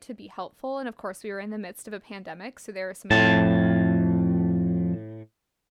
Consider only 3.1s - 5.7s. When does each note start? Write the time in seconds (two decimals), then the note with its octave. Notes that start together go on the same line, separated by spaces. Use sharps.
3.11 F2 A2 F#3 A5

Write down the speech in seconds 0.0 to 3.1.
to be helpful. And of course, we were in the midst of a pandemic, so there are some